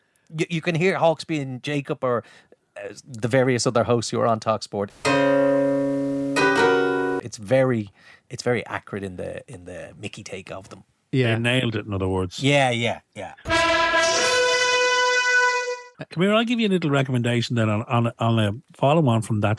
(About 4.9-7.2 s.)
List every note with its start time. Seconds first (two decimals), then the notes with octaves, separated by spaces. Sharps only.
5.05 C#3 C5 D#5 C6
6.36 G4 B4 D#5
6.55 F#4 A#4 B4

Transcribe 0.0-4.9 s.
you, you can hear Hawksbee and Jacob or the various other hosts who are on Talksport.